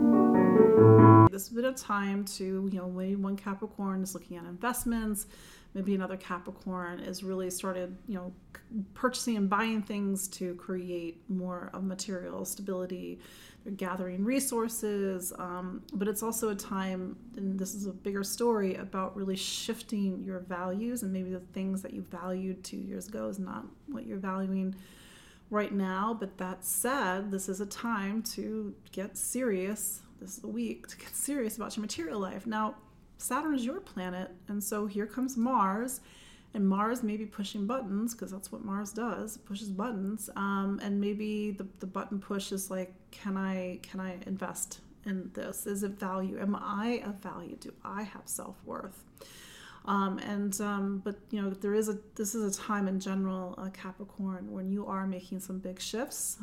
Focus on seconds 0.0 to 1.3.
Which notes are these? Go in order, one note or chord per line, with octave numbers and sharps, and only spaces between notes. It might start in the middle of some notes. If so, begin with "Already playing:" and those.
Already playing: A#3 D4
F#4
F#3
A3
A2
A2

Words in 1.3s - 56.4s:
This has been a time to, you know, when one Capricorn is looking at investments, maybe another Capricorn is really started, you know, purchasing and buying things to create more of material stability. They're gathering resources, um, but it's also a time, and this is a bigger story about really shifting your values and maybe the things that you valued two years ago is not what you're valuing right now. But that said, this is a time to get serious. This is a week to get serious about your material life. Now, Saturn is your planet, and so here comes Mars, and Mars may be pushing buttons because that's what Mars does, pushes buttons. Um, and maybe the, the button push is like, can I can I invest in this? Is it value? Am I of value? Do I have self worth? Um, and um, but you know there is a this is a time in general uh, Capricorn when you are making some big shifts.